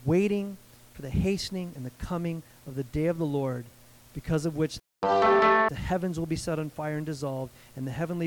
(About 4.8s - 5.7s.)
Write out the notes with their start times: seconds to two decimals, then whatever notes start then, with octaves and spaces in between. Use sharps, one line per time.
5.02 G2 G4
5.22 A3
5.42 A3